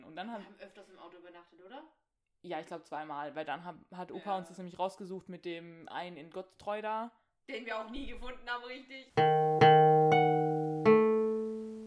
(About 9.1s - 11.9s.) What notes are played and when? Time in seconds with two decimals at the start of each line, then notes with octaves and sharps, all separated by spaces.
9.17 D#3
9.61 D#3
10.12 F#5
10.85 A3